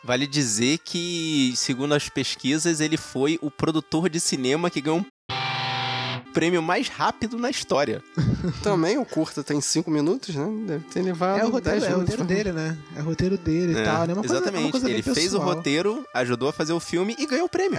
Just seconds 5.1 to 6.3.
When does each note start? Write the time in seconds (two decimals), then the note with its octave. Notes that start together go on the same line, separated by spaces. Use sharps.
5.30 B2 G4